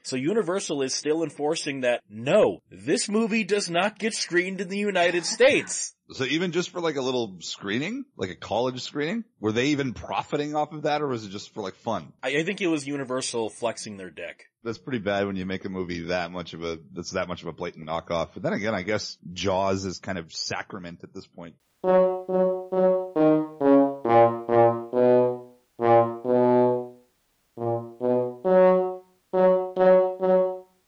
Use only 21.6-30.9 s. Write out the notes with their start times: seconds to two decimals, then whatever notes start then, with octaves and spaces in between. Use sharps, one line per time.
21.84 F#3
22.29 F#3
22.72 F#3
23.16 D#3
23.61 C#3
24.05 A#2
24.48 A#2
24.93 B2
25.81 A#2
26.25 B2
27.57 A#2
28.01 B2
28.45 F#3
29.33 F#3
29.77 F#3
30.21 F#3